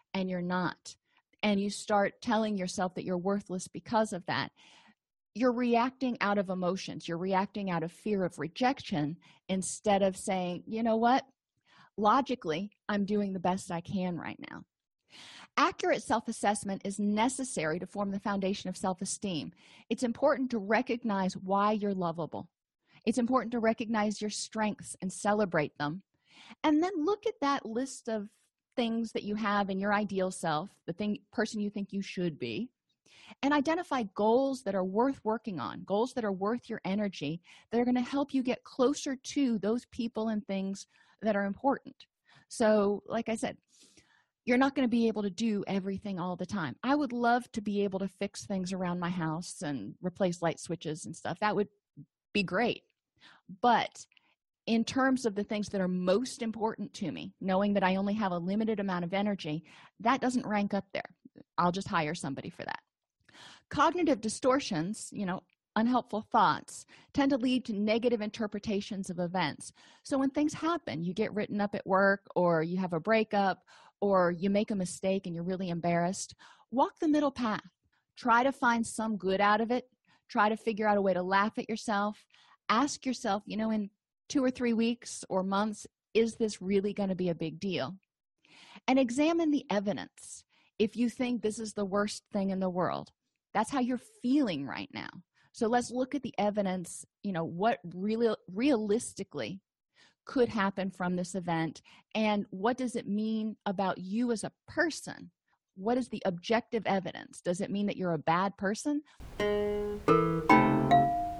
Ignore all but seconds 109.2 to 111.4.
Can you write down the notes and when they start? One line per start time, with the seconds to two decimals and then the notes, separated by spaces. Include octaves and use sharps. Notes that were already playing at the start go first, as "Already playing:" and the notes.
109.40 G#3
110.08 E3 A4 A#4
110.49 C#2 C3 A3 D#4 G5 B5
110.91 F5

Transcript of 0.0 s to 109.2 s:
and you're not and you start telling yourself that you're worthless because of that you're reacting out of emotions. You're reacting out of fear of rejection instead of saying you know what? Logically i'm doing the best i can right now. Accurate self-assessment is necessary to form the foundation of self-esteem. It's important to recognize why you're lovable. It's important to recognize your strengths and celebrate them. And then look at that list of things that you have in your ideal self the thing person you think you should be and identify goals that are worth working on goals that are worth your energy that are going to help you get closer to those people and things that are important. So like i said you're not going to be able to do everything all the time. I would love to be able to fix things around my house and replace light switches and stuff. That would be great. But in terms of the things that are most important to me knowing that i only have a limited amount of energy that doesn't rank up there. I'll just hire somebody for that cognitive distortions you know unhelpful thoughts tend to lead to negative interpretations of events. So when things happen you get written up at work or you have a breakup or you make a mistake and you're really embarrassed walk the middle path. Try to find some good out of it. Try to figure out a way to laugh at yourself. Ask yourself you know in two or three weeks or months is this really going to be a big deal? And examine the evidence. If you think this is the worst thing in the world that's how you're feeling right now. So let's look at the evidence you know what really realistically could happen from this event and what does it mean about you as a person? What is the objective evidence? Does it mean that you're a bad person?